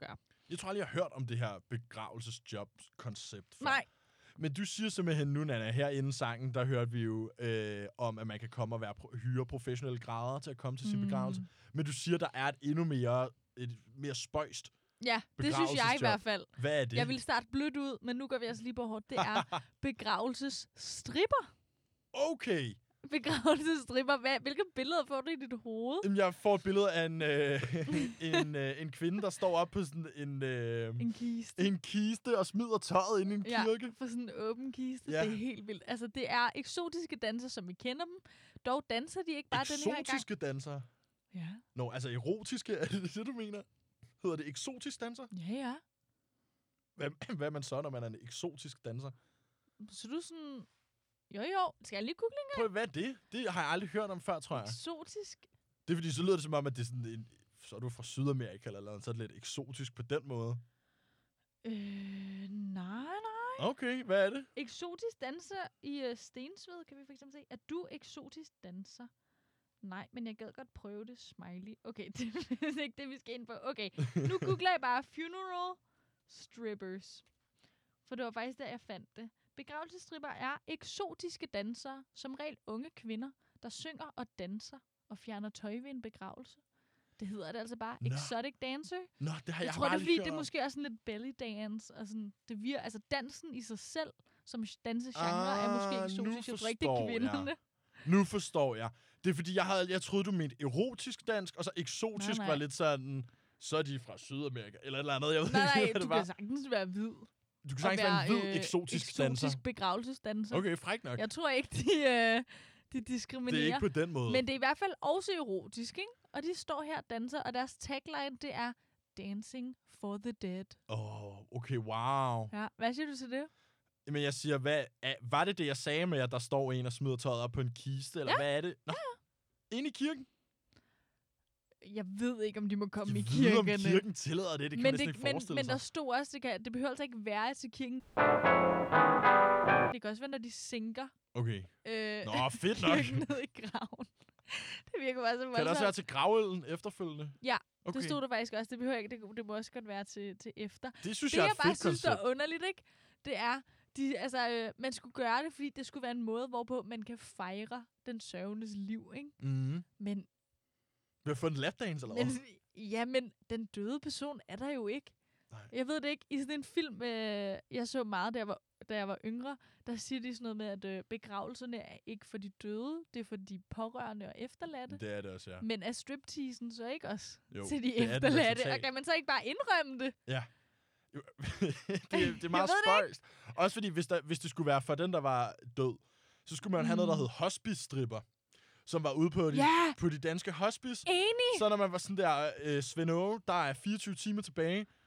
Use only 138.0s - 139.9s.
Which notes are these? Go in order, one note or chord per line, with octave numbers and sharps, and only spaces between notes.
G#2 B2 D3 D4 E5
F2 G#2 B4 C#5 E5
D#3 E3 G#3 B3 C#4
G3 B3 G#4
G#1 B2 D5 G5 G#5